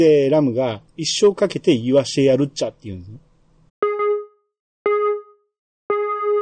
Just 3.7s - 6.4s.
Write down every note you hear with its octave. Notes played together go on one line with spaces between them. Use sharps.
G#4
G#4
G#4
G#4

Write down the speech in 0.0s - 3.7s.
で、ラムが一生かけて言わしてやるっちゃって言うん